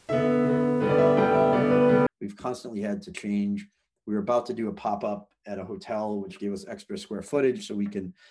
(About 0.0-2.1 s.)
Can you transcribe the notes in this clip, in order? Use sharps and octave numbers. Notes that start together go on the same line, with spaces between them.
D3 B3 E5
D3 B3
D3 G3 B3 B4
D5
E5
D3 G3 B3 G5
E5
D3 G3 B3 D5
B4
D3 G3 B3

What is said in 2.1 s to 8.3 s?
We've constantly had to change. We were about to do a pop up at a hotel, which gave us extra square footage so we can